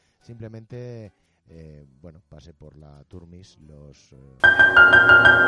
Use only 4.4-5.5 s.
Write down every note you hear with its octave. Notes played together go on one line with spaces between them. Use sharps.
G6
G6
F6
G6
F6
G6